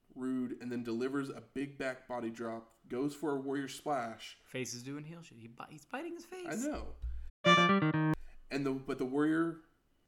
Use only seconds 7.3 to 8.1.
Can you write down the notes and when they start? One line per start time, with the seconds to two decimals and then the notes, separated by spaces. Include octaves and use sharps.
7.45 F3 D5
7.57 F3
7.69 G3
7.82 D#3
7.94 D#3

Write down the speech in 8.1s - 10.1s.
And the but the Warrior,